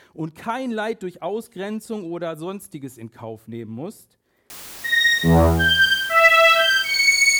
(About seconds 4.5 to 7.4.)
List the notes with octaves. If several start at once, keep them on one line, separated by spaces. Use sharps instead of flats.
A#6
E2
G6
E5
G6
C#7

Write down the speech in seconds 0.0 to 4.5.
und kein Leid durch Ausgrenzung oder sonstiges in Kauf nehmen musst,